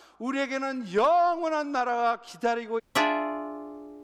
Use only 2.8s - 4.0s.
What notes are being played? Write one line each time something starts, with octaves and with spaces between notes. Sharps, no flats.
D4 F4 G#4 D5 E5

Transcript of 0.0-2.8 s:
우리에게는 영원한 나라가 기다리고